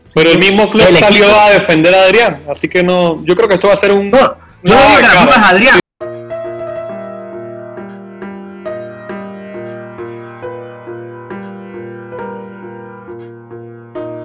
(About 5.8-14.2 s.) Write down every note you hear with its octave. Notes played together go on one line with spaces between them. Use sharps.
A#2 D#5
E5
A#2
E5
D#5
E5
G3
A#2
G3
G3
A#2 D#5
G3
A#2
A#2
A#2 B4
A#2
G3
A#2
B4
G3 A#4
A#2
A#2
A#2
A#2 D#4